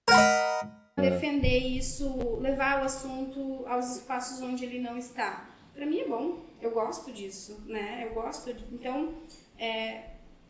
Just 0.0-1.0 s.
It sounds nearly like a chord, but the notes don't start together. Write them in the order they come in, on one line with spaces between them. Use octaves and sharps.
A#4 F#5 B5 D#5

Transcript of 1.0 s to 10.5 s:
defender isso, levar o assunto aos espaços onde ele não está. Pra mim é bom, eu gosto disso, né? Eu gosto de... Então, é,